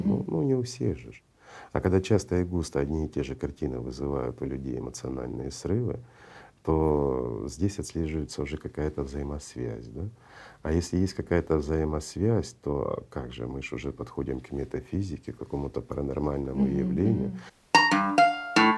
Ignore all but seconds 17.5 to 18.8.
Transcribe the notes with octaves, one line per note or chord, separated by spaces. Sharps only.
A#5
G2
F5
A2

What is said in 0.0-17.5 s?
Ну, ну, не у всех же. А когда часто и густо одни и те же картины вызывают у людей эмоциональные срывы, то здесь отслеживается уже какая-то взаимосвязь. Да? А если есть какая-то взаимосвязь, то как же мы же уже подходим к метафизике, к какому-то паранормальному Мгм, явлению.